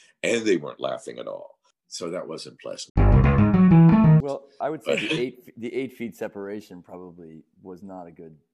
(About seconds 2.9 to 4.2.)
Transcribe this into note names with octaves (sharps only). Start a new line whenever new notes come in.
G1
C2
C#2
G#2
F#3
E3
A3
D#3